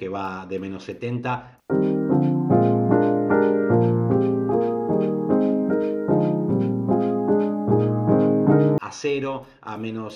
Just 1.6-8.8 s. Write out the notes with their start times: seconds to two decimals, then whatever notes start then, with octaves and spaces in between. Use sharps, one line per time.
1.70 D#3 G3 C4 G4 A#4
2.09 D3 F3 C4
2.50 A#2 G#3 C4 F4
2.89 G#3 D4 F4 A#4
3.29 G#3 D4 G4 A#4
3.70 A#2 F3 A#3
4.09 G#3 C4 G4
4.49 A#3 F4 G#4
4.88 D#3 G3 A#3 D#4 G#4
5.29 G#3 C4 D#4
5.69 G#3 D#4 A#4
6.08 D3 F3 G#3 D#4 G#4
6.49 A#2 G3 C4
6.88 G#3 C4 F4 G#4
7.28 G#3 D4 G#4
7.68 A#2 G#3 D#4 G#4
8.07 D#3 G#3 C4
8.47 D3 G#3 D#4 A#4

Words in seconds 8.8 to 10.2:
a 0, a menos